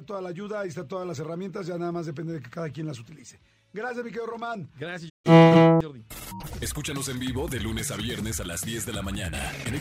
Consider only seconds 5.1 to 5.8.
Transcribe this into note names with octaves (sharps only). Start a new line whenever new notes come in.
E3